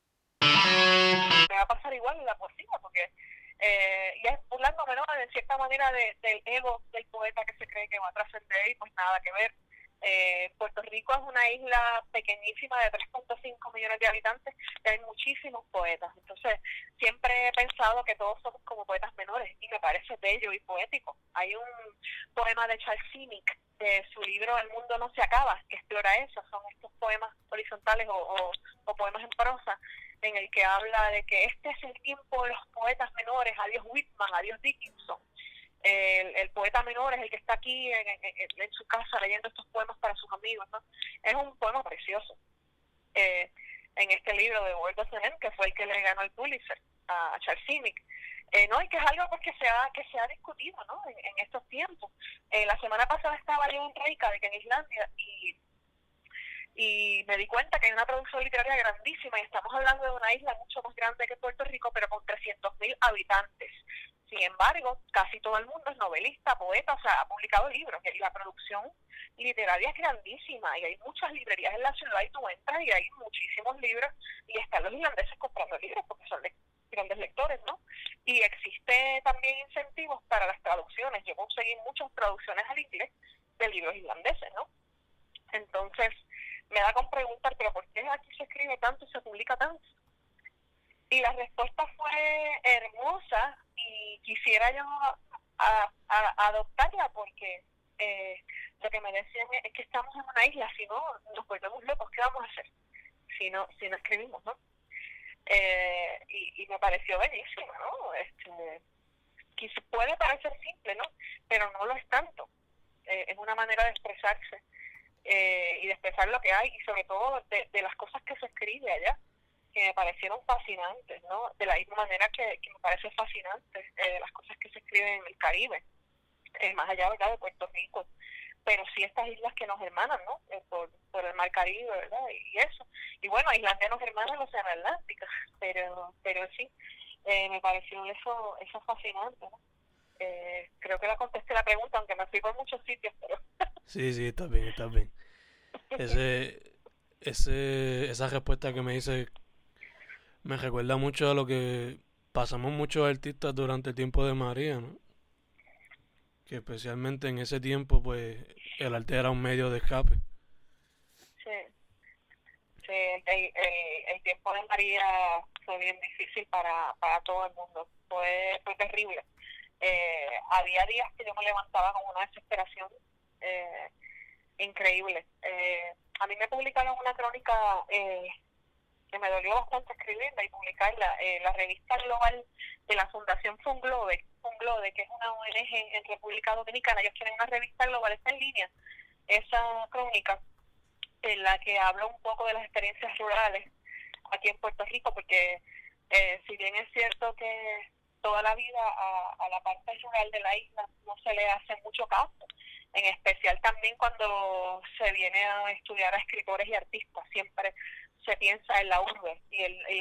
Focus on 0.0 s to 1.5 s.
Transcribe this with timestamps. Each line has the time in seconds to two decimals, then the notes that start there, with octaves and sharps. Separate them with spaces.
0.43 D3
0.56 G3
0.65 F#3
1.31 E3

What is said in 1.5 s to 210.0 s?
me va a pasar igual en la poesía, porque eh, y es. De cierta manera de, del ego del poeta que se cree que va a trascender y pues nada que ver. Eh, Puerto Rico es una isla pequeñísima de 3.5 millones de habitantes y hay muchísimos poetas. Entonces, siempre he pensado que todos somos como poetas menores y me parece bello y poético. Hay un poema de Charles Simic de su libro El mundo no se acaba, que explora eso. Son estos poemas horizontales o, o poemas en prosa en el que habla de que este es el tiempo de los poetas menores, adiós Whitman, adiós Dickinson. El, poeta menor es el que está aquí en, en, su casa leyendo estos poemas para sus amigos. ¿no? Es un poema precioso. Eh, en este libro de World of que fue el que le ganó el Pulitzer a, Charles Simic. Eh, no, y que es algo pues, que se ha, que se ha discutido ¿no? en, estos tiempos. Eh, la semana pasada estaba yo en Reykjavik, en Islandia, y y me di cuenta que hay una producción literaria grandísima y estamos hablando de una isla mucho más grande que Puerto Rico, pero con 300.000 habitantes. Sin embargo, casi todo el mundo es novelista, poeta, o sea, ha publicado libros y la producción literaria es grandísima y hay muchas librerías en la ciudad y tú entras y hay muchísimos libros y están los irlandeses comprando libros porque son grandes lectores, ¿no? Y existe también incentivos para las traducciones. Yo conseguí muchas traducciones al inglés de libros irlandeses, ¿no? Entonces, me da con preguntar, pero ¿por qué aquí se escribe tanto y se publica tanto? Y la respuesta fue hermosa y quisiera yo a, adoptarla porque eh, lo que me decían es que estamos en una isla, si no nos volvemos locos, ¿qué vamos a hacer? Si no, si no escribimos, ¿no? Eh, y, me pareció bellísimo, ¿no? Este, que puede parecer simple, ¿no? Pero no lo es tanto. Eh, es una manera de expresarse eh, y de expresar lo que hay y sobre todo de, las cosas que se escribe allá. que me parecieron fascinantes, ¿no? De la misma manera que, me parece fascinante eh, las cosas que se escriben en el Caribe, eh, más allá, ¿verdad?, de Puerto Rico. Pero sí estas islas que nos hermanan, ¿no? Eh, por, por el Mar Caribe, ¿verdad? Y, eso. Y bueno, Islandia nos hermana el Océano Atlántico, pero, pero sí, me pareció eso, eso fascinante, ¿no? creo que la contesté la pregunta, aunque me fui por muchos sitios, pero... sí, sí, está bien, está bien. Ese, ese, esa respuesta que me dice me recuerda mucho a lo que pasamos muchos artistas durante el tiempo de María, ¿no? Que especialmente en ese tiempo, pues, el arte era un medio de escape. Sí. Sí, el, el, tiempo de María fue bien difícil para, para todo el mundo. Fue, fue terrible. Eh, había días que yo me levantaba con una desesperación eh, increíble. Eh, a mí me publicaron una crónica eh, que me dolió bastante escribirla y publicarla, eh, la revista global de la Fundación Funglobe, Funglobe, que es una ONG en República Dominicana, ellos tienen una revista global, está en línea, esa crónica en la que habla un poco de las experiencias rurales aquí en Puerto Rico, porque eh, si bien es cierto que toda la vida a la parte rural de la isla no se le hace mucho caso, en especial también cuando se viene a estudiar a escritores y artistas, siempre se piensa en la urbe y, en